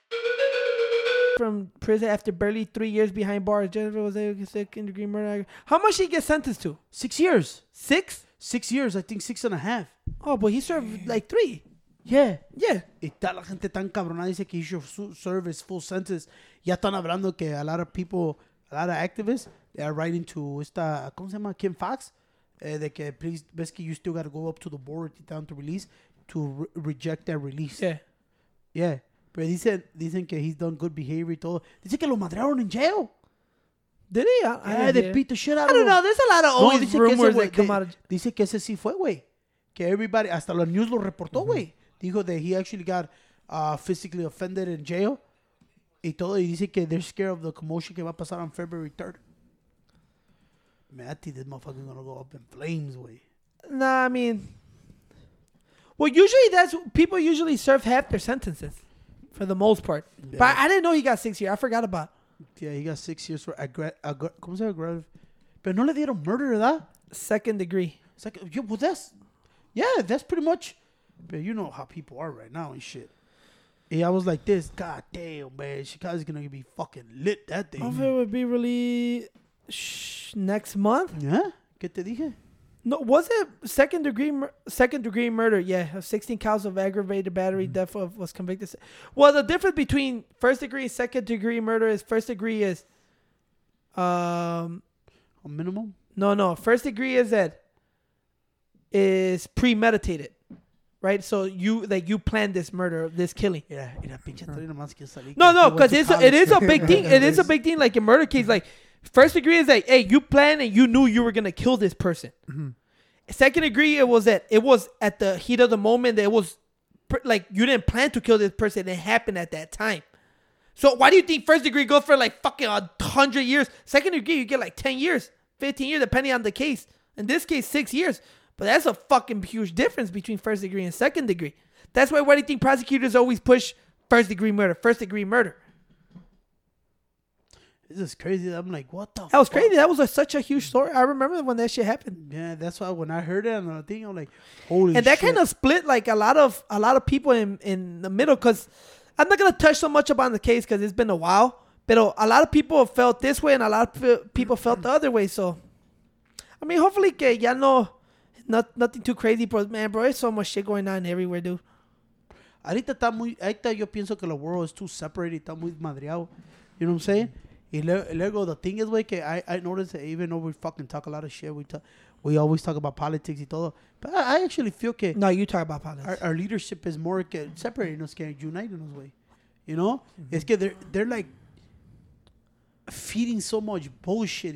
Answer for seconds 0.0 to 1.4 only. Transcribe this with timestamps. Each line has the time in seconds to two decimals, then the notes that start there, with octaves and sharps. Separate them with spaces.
0.11 A#4
0.24 B4
0.38 C#5
0.52 B4
0.65 A#4
0.78 A#4
0.91 A#4
1.05 B4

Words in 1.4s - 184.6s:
from prison after barely three years behind bars. Jennifer was a second degree murder. How much did he get sentenced to? Six years. Six? Six years, I think six and a half. Oh, but he served like three. Yeah. Yeah. Y está la gente tan cabrona dice que he should serve his full sentence. Ya están hablando que a lot of people, a lot of activists, they are writing to esta, ¿cómo se llama? Kim Foxx. Eh, de que, please, ves que you still got to go up to the board down to release to re- reject that release. Yeah. Yeah. Pero dicen, dicen que he's done good behavior y todo. Dice que lo madrearon en jail. Did he? I, I Yeah, didn't they beat the shit out I of don't know. There's a lot of No, always ese rumors that come out of. Dice que ese sí fue, güey. Que everybody, hasta los news lo reportó, güey. Dijo that he actually got uh, physically offended in jail. Y todo. Y dice que they're scared of the commotion que va a pasar on February 3rd. Man, I think this motherfucker's gonna go up in flames, güey. Nah, I mean, well, usually that's people usually serve half their sentences, for the most part. But I didn't know he got six years. I forgot about. Yeah, he got six years for aggra- aggra- ¿Cómo se llama? Pero no le dieron murder, ¿verdad? Second degree. Like, yeah, well, that's, yeah, that's pretty much. But you know how people are right now and shit. Yeah, I was like this. God damn, man. Chicago's gonna be fucking lit that day. Hopefully, it would be released sh- next month. ¿Ya? ¿Qué te dije? No, was it second degree second degree murder? Yeah, 16 counts of aggravated battery, death of was convicted. Well, the difference between first degree and second degree murder is first degree is, um, A minimum? no, no, first degree is that is premeditated, right? So you like you planned this murder, this killing. Mira, mira, pinche Tony nomás quiere. No, no, because it's a, it is a big thing. It is a big thing. Like in murder case, like first degree is like, hey, you planned and you knew you were gonna kill this person. Mm-hmm. Second degree, it was that it was at the heat of the moment. That it was pr- like you didn't plan to kill this person. It happened at that time. So why do you think first degree goes for like fucking a hundred years? Second degree, you get like ten years, fifteen years, depending on the case. In this case, six years. But that's a fucking huge difference between first degree and second degree. That's why why do you think prosecutors always push first degree murder, first degree murder? This is crazy. I'm like, what the? That was fuck? crazy. That was a, such a huge story. I remember when that shit happened. Yeah, that's why when I heard it on the thing, I'm like, holy. Shit. And that kind of split like a lot of a lot of people in in the middle because i'm not gonna touch so much about the case because it's been a while but a lot of people felt this way and a lot of people felt the other way so i mean hopefully que ya no not nothing too crazy but man bro there's so much shit going on everywhere dude Ahorita está muy, ahorita yo pienso que the world is too separated, está muy madreado. You know what I'm saying? Y le- luego the thing is, way que I, I noticed that even though we fucking talk a lot of shit, we talk, we always talk about politics y todo. But I, I actually feel que no you talk about politics our, our leadership is more que separating us, que uniting us, way. You know? It's que they're, they're like feeding so much bullshit,